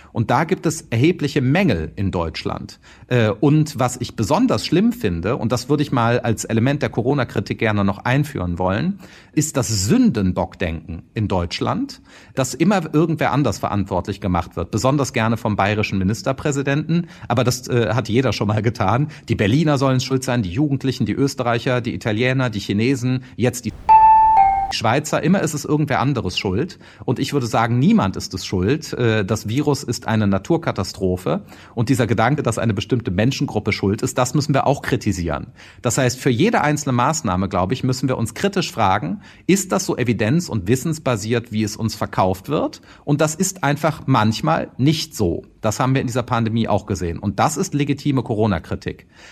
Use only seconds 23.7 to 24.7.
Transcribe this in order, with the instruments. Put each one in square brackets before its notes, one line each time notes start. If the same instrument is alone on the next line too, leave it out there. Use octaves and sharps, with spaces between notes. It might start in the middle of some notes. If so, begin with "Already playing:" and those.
[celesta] A5
G5